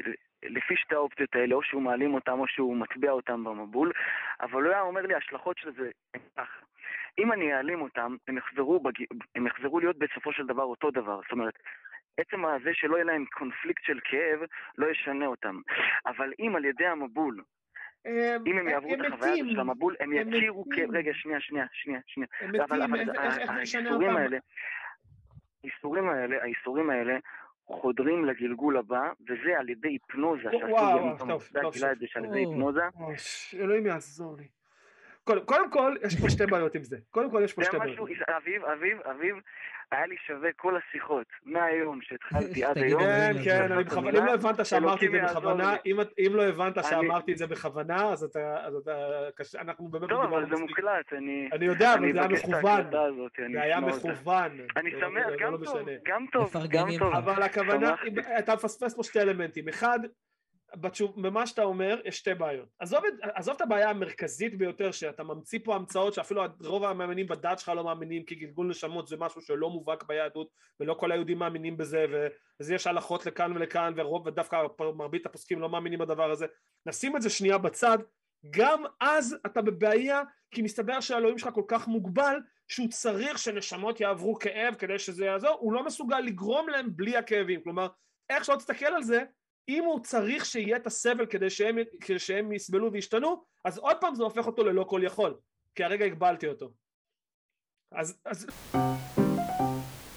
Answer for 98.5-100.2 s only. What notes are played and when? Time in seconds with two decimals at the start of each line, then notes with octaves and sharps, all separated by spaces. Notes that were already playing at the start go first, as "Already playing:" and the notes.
98.74 C3 F#5
99.17 D#3 G3 C4
99.37 F5
99.49 F#5
99.59 C3 G5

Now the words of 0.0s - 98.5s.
לפי שתי האופציות האלה, או שהוא מעלים אותם או שהוא מטביע אותם במבול, אבל הוא היה אומר לי, ההשלכות של זה הן ככה. אם אני אעלים אותם, הם יחזרו, בג... הם יחזרו להיות בסופו של דבר אותו דבר. זאת אומרת, עצם הזה שלא יהיה להם קונפליקט של כאב, לא ישנה אותם. אבל אם על ידי המבול, אם הם יעברו את החוויה הזאת של המבול, הם יכירו כאב, רגע, שנייה, שנייה, שנייה, שנייה. הם מתים, איך נשנה אותם? האיסורים האלה, האיסורים האלה, חודרים לגלגול הבא, וזה על ידי היפנוזה, שעשו גם את את זה שעל ידי היפנוזה. אלוהים יעזור לי. קודם, קודם כל, יש פה שתי בעיות עם זה. קודם כל, יש פה שתי בעיות. אביב, אביב, אביב, היה לי שווה כל השיחות, מהיום שהתחלתי עד היום. כן, כן, אני בכוונה, אם לא הבנת שאמרתי את זה בכוונה, אם לא הבנת שאמרתי את זה בכוונה, אז אתה, אנחנו באמת... טוב, אבל זה מוקלט, אני... אני יודע, אבל זה היה מכוון. זה היה מכוון. אני שמח, גם טוב, גם טוב, גם טוב. אבל הכוונה, אתה מפספס פה שתי אלמנטים. אחד, בתשוב, במה שאתה אומר יש שתי בעיות. עזוב, עזוב את הבעיה המרכזית ביותר שאתה ממציא פה המצאות שאפילו רוב המאמינים בדת שלך לא מאמינים כי גלגול נשמות זה משהו שלא מובהק ביהדות ולא כל היהודים מאמינים בזה ואז יש הלכות לכאן ולכאן ורוב ודווקא מרבית הפוסקים לא מאמינים בדבר הזה. נשים את זה שנייה בצד גם אז אתה בבעיה כי מסתבר שהאלוהים שלך כל כך מוגבל שהוא צריך שנשמות יעברו כאב כדי שזה יעזור הוא לא מסוגל לגרום להם בלי הכאבים כלומר איך שלא תסתכל על זה אם הוא צריך שיהיה את הסבל כדי שהם, כדי שהם יסבלו וישתנו, אז עוד פעם זה הופך אותו ללא כל יכול, כי הרגע הגבלתי אותו. אז, אז